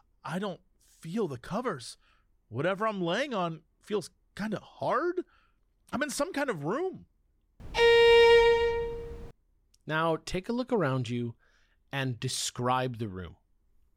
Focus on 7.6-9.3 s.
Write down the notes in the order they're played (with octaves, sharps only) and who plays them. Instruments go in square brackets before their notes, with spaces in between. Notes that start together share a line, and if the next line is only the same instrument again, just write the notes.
[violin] A#4